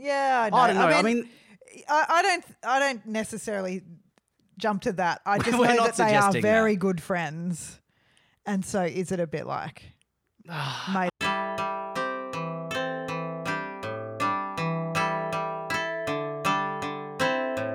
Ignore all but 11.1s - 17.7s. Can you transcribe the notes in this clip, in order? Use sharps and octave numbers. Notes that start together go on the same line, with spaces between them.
G3 E4 A4
G3
C4 G4
E3
C4 A4
E3
G3 D4 G4
A2
G3 D4
E3
G3 E4 A4
G3
E4 A4
D3
G3 D4 A4
D3
C4 E4 A4
A2